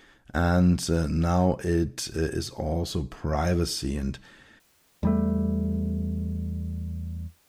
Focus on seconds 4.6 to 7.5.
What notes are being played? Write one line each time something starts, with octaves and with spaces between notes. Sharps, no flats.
E2 G3 A3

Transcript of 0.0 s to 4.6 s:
and uh, now it uh, is also privacy. And